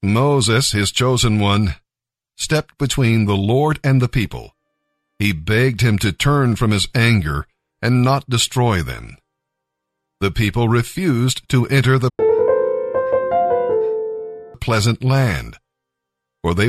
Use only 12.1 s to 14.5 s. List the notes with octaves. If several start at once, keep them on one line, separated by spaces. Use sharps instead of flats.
A4
A#4
B4
C5
C5
C5
F5
B4
A4